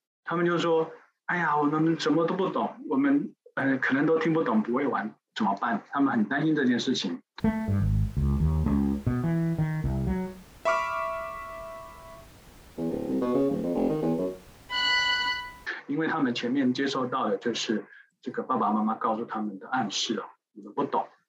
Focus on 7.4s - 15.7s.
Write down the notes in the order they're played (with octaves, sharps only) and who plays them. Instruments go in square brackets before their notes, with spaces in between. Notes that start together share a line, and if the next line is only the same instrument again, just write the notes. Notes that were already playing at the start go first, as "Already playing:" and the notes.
[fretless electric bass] A3
G2
G#1
C#2
D#2
C#2
B2
E3
D#3
C2
F#3
[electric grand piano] E5 B5 C#6 D6 F6
[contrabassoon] E2
D1
C2
B2
C#3
D#1
F2
F1
D#3
E2
F#2
[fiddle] B5 F#6